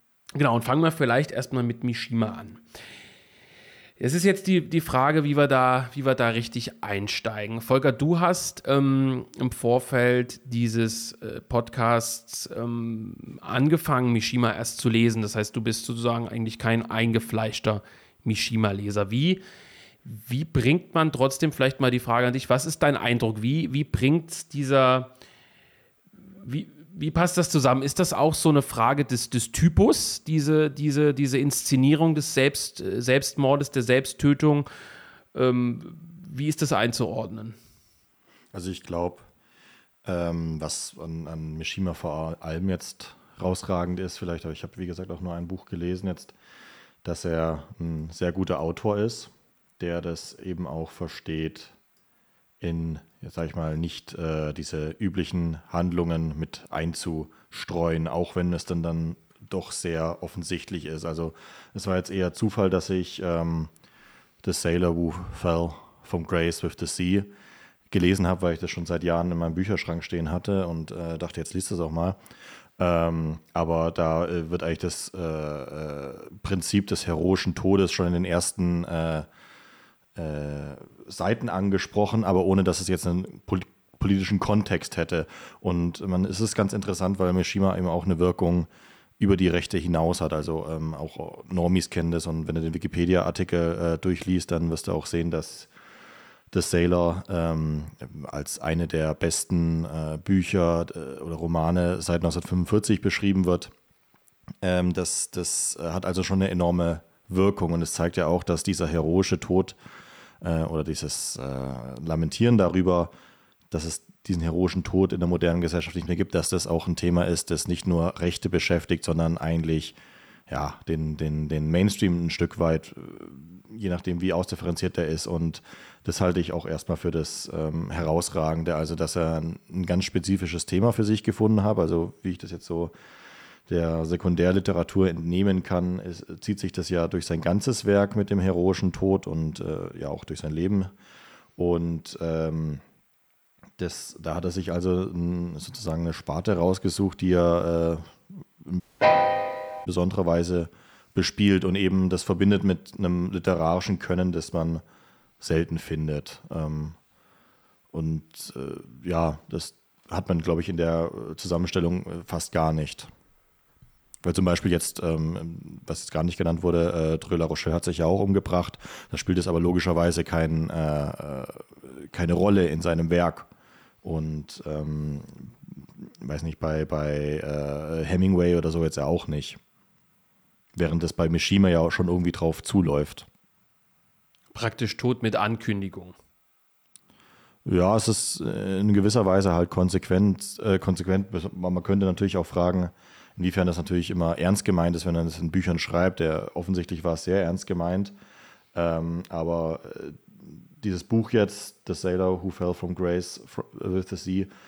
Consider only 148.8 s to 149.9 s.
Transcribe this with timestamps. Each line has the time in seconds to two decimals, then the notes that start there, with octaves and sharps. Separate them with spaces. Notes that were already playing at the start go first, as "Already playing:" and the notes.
149.01 B4 C5 D#5 G5 A5 B5